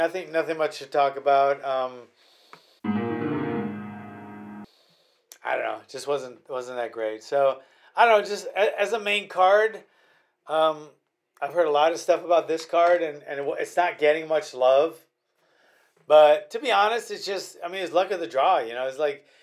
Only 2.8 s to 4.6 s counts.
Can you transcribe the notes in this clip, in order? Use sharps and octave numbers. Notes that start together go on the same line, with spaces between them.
G#2
A#2
D#3
D3
C3
A#2
G#2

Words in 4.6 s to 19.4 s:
I don't know. Just wasn't wasn't that great. So I don't know. Just as a main card, um, I've heard a lot of stuff about this card, and and it's not getting much love. But to be honest, it's just I mean it's luck of the draw. You know, it's like